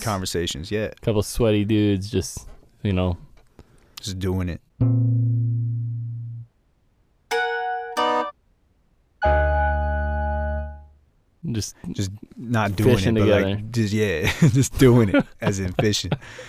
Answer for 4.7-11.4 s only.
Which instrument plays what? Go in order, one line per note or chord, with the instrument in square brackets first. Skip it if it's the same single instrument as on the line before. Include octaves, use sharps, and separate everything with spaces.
[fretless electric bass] A#2 C4
[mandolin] A#4 F#5 G#5
[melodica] B3 D#4 [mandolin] D5
[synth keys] D2 D#5 G#5 F#6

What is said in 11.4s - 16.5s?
just just not doing it, but together. like just yeah, just doing it as in fishing.